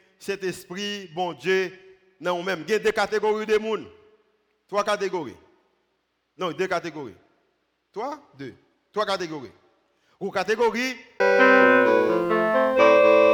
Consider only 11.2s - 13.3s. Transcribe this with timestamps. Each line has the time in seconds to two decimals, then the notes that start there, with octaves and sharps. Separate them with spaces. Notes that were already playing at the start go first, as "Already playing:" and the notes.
Already playing: G3 B4 C#5
11.37 C4
11.60 B2
11.84 A2
12.07 F3
12.30 A3
12.54 C4
12.77 A2 C5 D5
13.01 A2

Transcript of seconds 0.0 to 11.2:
cet esprit, bon Dieu, dans nous-mêmes. Il y a deux catégories de monde. Trois catégories. Non, deux catégories. Trois, deux. Trois catégories. Une catégorie